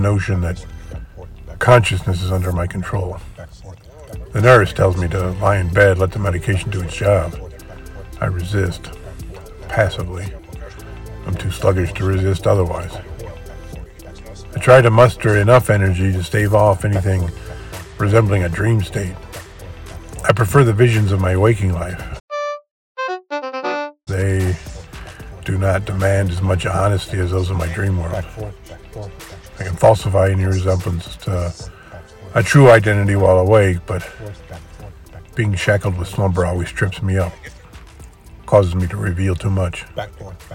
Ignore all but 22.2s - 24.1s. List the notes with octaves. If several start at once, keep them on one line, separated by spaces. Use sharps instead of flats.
D5
C5
F#4
D4
C4
C4
F#3 B3 D4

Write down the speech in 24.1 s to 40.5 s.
They do not demand as much honesty as those of my dream world. I can falsify any resemblance to a true identity while awake, but being shackled with slumber always trips me up, causes me to reveal too much.